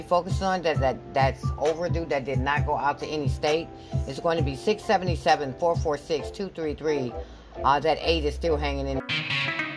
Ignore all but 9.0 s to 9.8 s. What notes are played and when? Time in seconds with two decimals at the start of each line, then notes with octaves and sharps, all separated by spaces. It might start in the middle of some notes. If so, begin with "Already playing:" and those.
Already playing: B3 C#4
9.10 D#3
9.31 C#3
9.48 E4
9.59 D#4